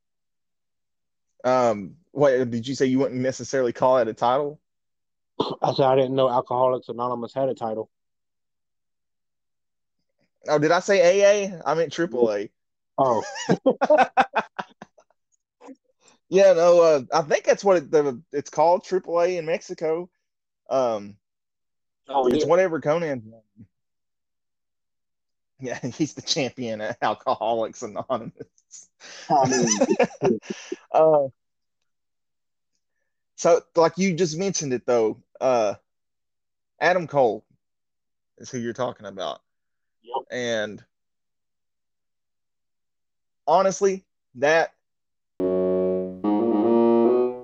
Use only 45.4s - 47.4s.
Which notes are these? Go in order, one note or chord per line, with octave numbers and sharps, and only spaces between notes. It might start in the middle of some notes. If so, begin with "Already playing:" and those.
Already playing: F#2
G#2
A#2
G#2
A#2
B2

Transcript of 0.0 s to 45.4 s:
Um, what did you say? You wouldn't necessarily call it a title? I said I didn't know Alcoholics Anonymous had a title. Oh, did I say AA? I meant AAA. Oh. yeah, no, uh, I think that's what it, the, it's called, AAA in Mexico. Um, oh, it's yeah. whatever Konnan. Yeah, he's the champion at Alcoholics Anonymous. uh, so, like you just mentioned it though, uh, Adam Cole is who you're talking about. Yep. And honestly, that